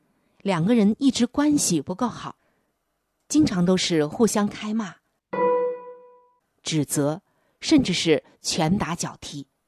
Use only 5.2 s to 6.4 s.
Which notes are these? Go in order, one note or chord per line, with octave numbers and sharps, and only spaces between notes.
B4